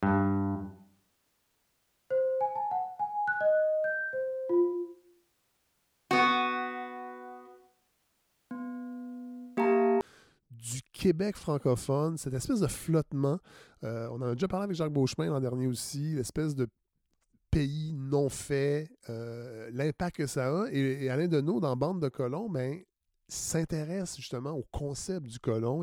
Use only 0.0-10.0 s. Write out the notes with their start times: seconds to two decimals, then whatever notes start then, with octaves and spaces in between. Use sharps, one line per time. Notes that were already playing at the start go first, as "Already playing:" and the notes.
0.03 G2
2.10 C5
2.41 G#5
2.56 A5
2.71 F#5
2.99 G#5
3.28 F#6
3.41 D#5
3.84 G6
4.13 C5
4.49 F4
6.11 B3 F#4
8.51 B3
9.57 A#3 G4 F5 A5 A#5